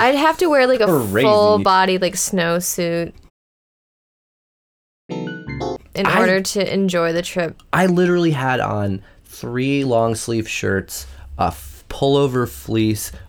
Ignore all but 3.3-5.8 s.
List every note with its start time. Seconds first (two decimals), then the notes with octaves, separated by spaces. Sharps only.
5.09 C#3 E3 F#3 B3 D#4 A4
5.27 F#6
5.47 C#2 A#2 C#3 C7
5.60 C4 D#4 F4 F#4 G#4 A4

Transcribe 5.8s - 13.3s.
in I- order to enjoy the trip. I literally had on three long sleeve shirts, a f- pullover fleece,